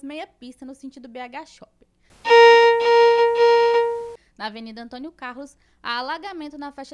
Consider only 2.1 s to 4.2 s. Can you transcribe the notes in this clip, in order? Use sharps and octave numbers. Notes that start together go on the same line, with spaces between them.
A#4
A#4
A#4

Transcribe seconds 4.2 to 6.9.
Na Avenida Antônio Carlos, há alagamento na faixa